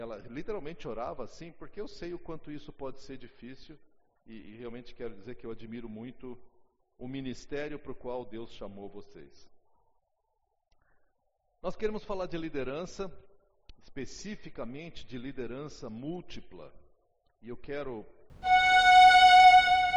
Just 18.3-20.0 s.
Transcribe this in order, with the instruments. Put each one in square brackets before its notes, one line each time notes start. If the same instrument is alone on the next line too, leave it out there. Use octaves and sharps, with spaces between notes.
[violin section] F#5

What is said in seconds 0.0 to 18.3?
ela literalmente orava assim, porque eu sei o quanto isso pode ser difícil, e, e realmente quero dizer que eu admiro muito o ministério para o qual Deus chamou vocês. Nós queremos falar de liderança, especificamente de liderança múltipla, e eu quero